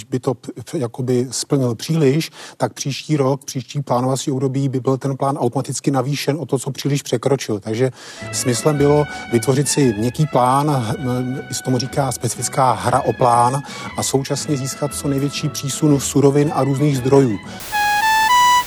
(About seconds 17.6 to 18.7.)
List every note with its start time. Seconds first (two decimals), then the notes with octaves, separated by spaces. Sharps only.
17.73 G#5
18.01 A5
18.29 B5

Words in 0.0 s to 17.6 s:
by to jakoby splnil příliš, tak příští rok, příští plánovací období by byl ten plán automaticky navýšen o to, co příliš překročil. Takže smyslem bylo vytvořit si měkký plán, i se tomu říká specifická hra o plán a současně získat co největší přísun surovin a různých zdrojů.